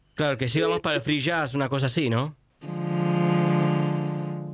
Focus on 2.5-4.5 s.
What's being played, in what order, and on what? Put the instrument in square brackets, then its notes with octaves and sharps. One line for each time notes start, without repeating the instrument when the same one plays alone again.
[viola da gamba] D3 F3 G#3